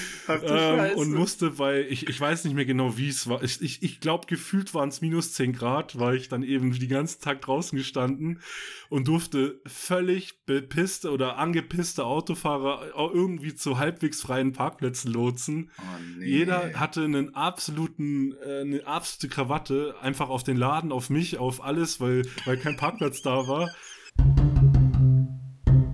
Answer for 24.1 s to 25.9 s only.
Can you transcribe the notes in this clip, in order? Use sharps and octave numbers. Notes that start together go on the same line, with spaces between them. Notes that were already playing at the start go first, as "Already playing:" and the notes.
C#3
D3
C#3
C3
C3
C3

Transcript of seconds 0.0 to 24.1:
Ähm, und musste bei, ich, ich weiß nicht mehr genau, wie es war. Ich, ich, ich glaube, gefühlt waren es minus 10 Grad, weil ich dann eben den ganzen Tag draußen gestanden und durfte völlig bepisste oder angepisste Autofahrer auch irgendwie zu halbwegs freien Parkplätzen lotsen. Oh, nee. Jeder hatte einen absoluten, äh, eine absolute Krawatte, einfach auf den Laden, auf mich, auf alles, weil, weil kein Parkplatz da war.